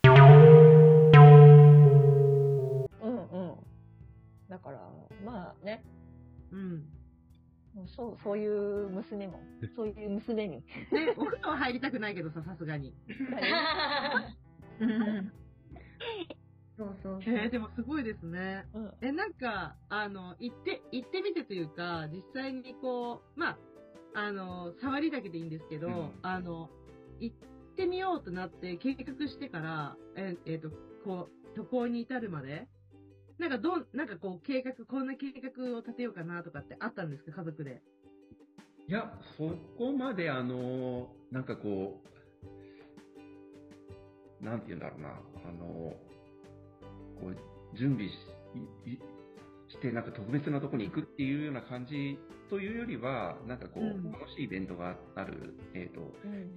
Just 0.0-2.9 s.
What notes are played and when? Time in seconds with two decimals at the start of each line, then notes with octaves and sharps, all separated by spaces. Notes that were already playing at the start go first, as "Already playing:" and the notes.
0.04 C3
0.16 C#3
0.28 D3
0.41 D#3
1.13 D3
1.85 C#3
2.58 C3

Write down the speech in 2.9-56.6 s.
うんうん。だから、まあね、うん。そう、そういう娘も、そういう娘に。で、お風呂は入りたくないけどさ、さすがに。うんそうそうそう。えー、でもすごいですね。うん。え、なんか、あの、行って、行ってみてというか、実際にこう、まあ、あの、触りだけでいいんですけど、うんあの、行ってみようとなって計画してから、えっ、えーと、こう、渡航に至るまで、なんかどん、なんかこう、計画、こんな計画を立てようかなとかってあったんですか、家族で。いや、そこまであの、なんかこう、なんて言うんだろうな、あの、こう、準備しして、なんか特別なとこに行くっていうような感じというよりは、なんかこう、うん。楽しいイベントがある、えっ、と、うん。